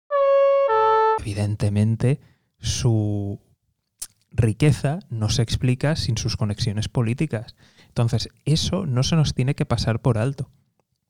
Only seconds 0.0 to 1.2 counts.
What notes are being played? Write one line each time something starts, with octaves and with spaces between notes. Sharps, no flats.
C#5
A4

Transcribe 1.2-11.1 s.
evidentemente su riqueza no se explica sin sus conexiones políticas. Entonces, eso no se nos tiene que pasar por alto.